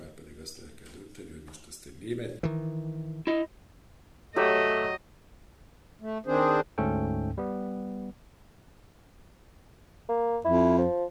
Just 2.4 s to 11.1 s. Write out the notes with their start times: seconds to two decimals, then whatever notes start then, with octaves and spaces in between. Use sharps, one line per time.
2.43 D#3 E3
3.27 E4 D#5
4.36 F#3 A3 G4 D#5
6.01 A3
6.26 D#3 C4 D4 G#4 C5
6.78 D2 G#2 A3 C#4 A4 G5
7.38 G3 B3
10.09 A#3
10.45 F2 E4
10.78 F3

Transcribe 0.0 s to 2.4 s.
már pedig azt el kell dönteni, hogy most azt egy német